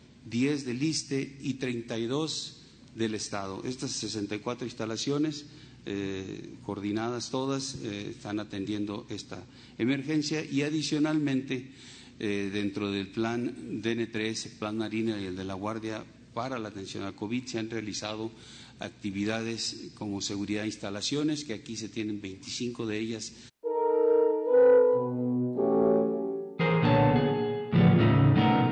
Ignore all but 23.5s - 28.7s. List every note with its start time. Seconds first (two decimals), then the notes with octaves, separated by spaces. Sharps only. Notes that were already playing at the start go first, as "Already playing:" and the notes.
23.65 D#4 A4 A#4
24.47 C4 A4 B4
24.95 B2
25.56 E3 F#3 A3 C#4 G4
26.59 E3 G#4 A#4 C5
26.82 B1 A#2 D3 B3 C#5 A5
27.16 G#4
27.73 A2 C#3 E3 F3 G3 B3
27.98 D#2 A2 C#3 A3 D#4
28.35 B2 F#3 A3 B3 D#4 A#4